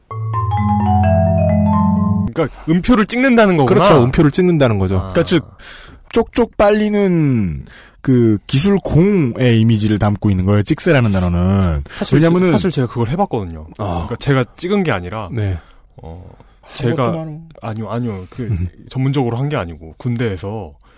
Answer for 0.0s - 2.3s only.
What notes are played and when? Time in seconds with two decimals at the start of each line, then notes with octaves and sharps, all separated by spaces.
0.11 A2
0.33 F#2 C6
0.51 G#5
0.57 G#3
0.69 G#5
0.80 F#2
0.86 F#5
1.03 E3 E5
1.26 F#2
1.38 D#5
1.49 G#3
1.66 A5
1.73 F#3 C6
1.97 G#2